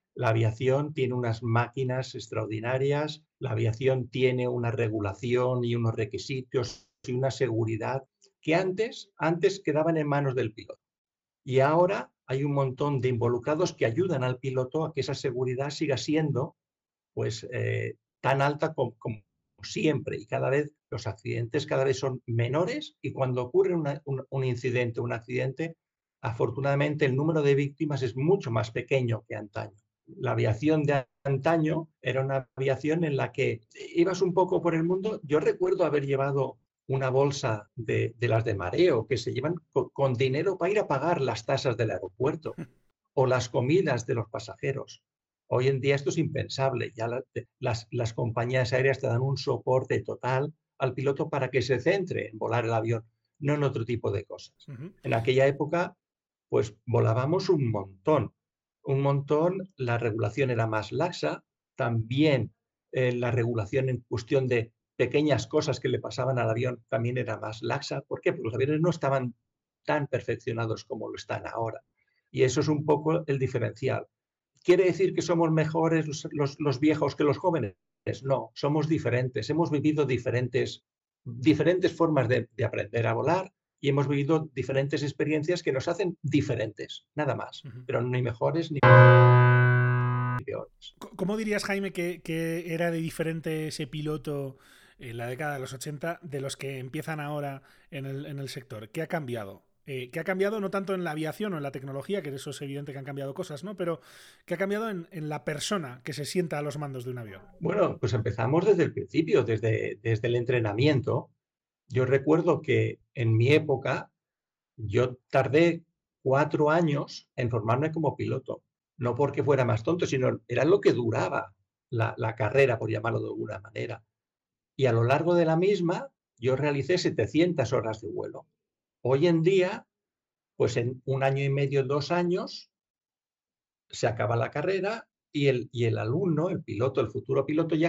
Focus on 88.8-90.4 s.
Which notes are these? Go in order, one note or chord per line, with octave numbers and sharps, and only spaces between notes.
B2 C5